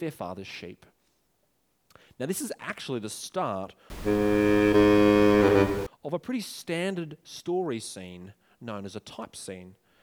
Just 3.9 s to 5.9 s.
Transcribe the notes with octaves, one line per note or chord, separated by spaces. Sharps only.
G#2
G#2
G2
G#2
G2